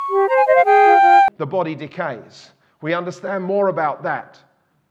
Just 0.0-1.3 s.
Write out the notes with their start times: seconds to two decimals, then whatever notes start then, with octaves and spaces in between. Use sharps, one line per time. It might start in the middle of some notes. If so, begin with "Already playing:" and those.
Already playing: C#6
0.09 G4
0.27 C5 A#5
0.37 G#5
0.46 C5 D#5
0.55 F5
0.64 G#4 G5
0.83 F4
1.01 F4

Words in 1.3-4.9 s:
the body decays. We understand more about that.